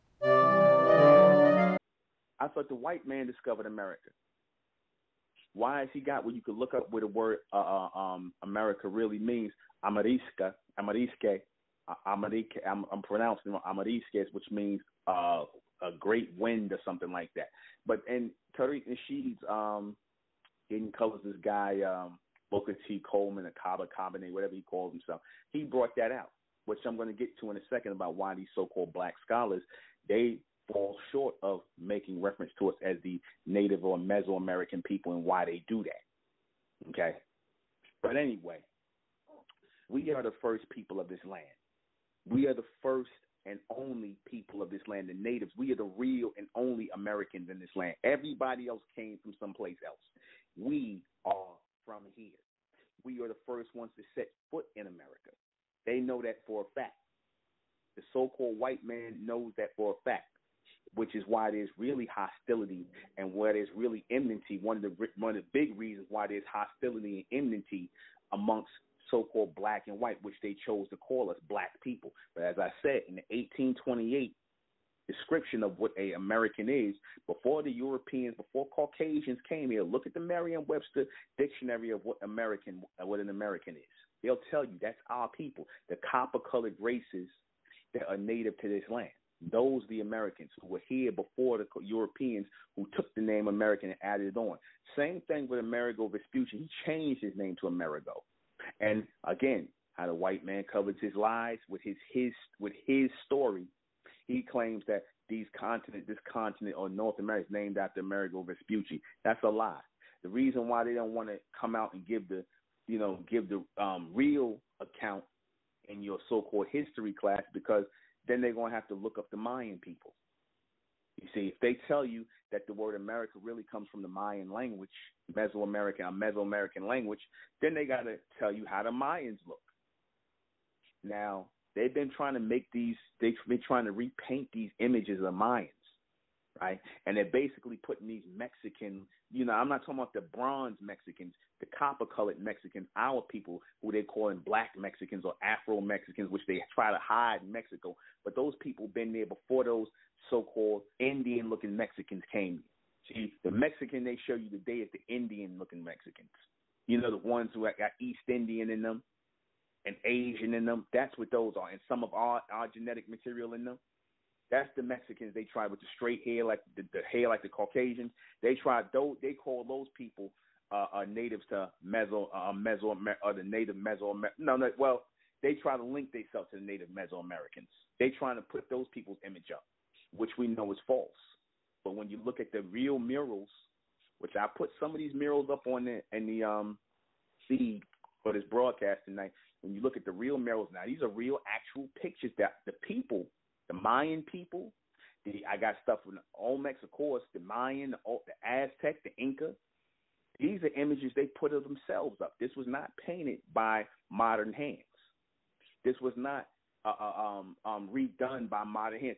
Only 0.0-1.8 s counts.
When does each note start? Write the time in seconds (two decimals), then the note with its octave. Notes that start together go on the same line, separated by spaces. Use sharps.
0.22 C3 D5
0.41 E3 G3
0.59 C3
0.77 E3 G3
0.86 D#5
0.95 D3 D5
1.14 F#3
1.32 D3 D5
1.44 D#5
1.51 F#3
1.57 F5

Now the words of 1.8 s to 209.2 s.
I thought the white man discovered America. Why has he got what you could look up what the word uh, uh um, America really means? Ameriska, Ameriske, Amerike, I'm, I'm pronouncing Ameriskes, which means uh, a great wind or something like that. But and Tariq Nasheed's um, getting colors this guy um, Booker T. Coleman, a Kaba Kamene, whatever he calls himself. He brought that out, which I'm going to get to in a second about why these so-called black scholars they fall short of making reference to us as the Native or Mesoamerican people and why they do that. Okay, but anyway, we are the first people of this land. We are the first and only people of this land, the natives. We are the real and only Americans in this land. Everybody else came from someplace else. We are from here. We are the first ones to set foot in America. They know that for a fact. The so-called white man knows that for a fact, which is why there's really hostility and where there's really enmity. One of the one of the big reasons why there's hostility and enmity amongst so-called black and white, which they chose to call us black people. But as I said, in the 1828 description of what a American is, before the Europeans, before Caucasians came here, look at the Merriam-Webster dictionary of what American, what an American is. They'll tell you that's our people, the copper-colored races that are native to this land. Those the Americans who were here before the Europeans who took the name American and added it on. Same thing with Amerigo Vespucci. He changed his name to Amerigo. And again, how the white man covers his lies with his his with his story. He claims that these continent, this continent or North America is named after Amerigo Vespucci. That's a lie. The reason why they don't want to come out and give the, you know, give the um, real account in your so-called history class because then they're going to have to look up the Mayan people. You see, if they tell you that the word America really comes from the Mayan language, Mesoamerican, a Mesoamerican language, then they got to tell you how the Mayans look. Now, they've been trying to make these, they've been trying to repaint these images of Mayans, right? And they're basically putting these Mexican, you know, I'm not talking about the bronze Mexicans, the copper-colored Mexicans, our people who they're calling black Mexicans or Afro-Mexicans, which they try to hide in Mexico. But those people been there before those so-called Indian-looking Mexicans came. See, the Mexican they show you today is the Indian-looking Mexicans. You know, the ones who got East Indian in them and Asian in them. That's what those are. And some of our, our genetic material in them. That's the Mexicans they try with the straight hair, like the, the hair like the Caucasians. They try those. They call those people uh, uh, natives to Meso, uh, Meso, or the native Meso. No, no. Well, they try to link themselves to the native Mesoamericans. They trying to put those people's image up. which we know is false. But when you look at the real murals, which I put some of these murals up on the in the um feed for this broadcast tonight, when you look at the real murals now, these are real actual pictures that the people, the Mayan people, the I got stuff from the Olmecs, of course, the Mayan, the, Aztec, the Inca. These are images they put of themselves up. This was not painted by modern hands. This was not uh, uh, um, um, redone by modern hands.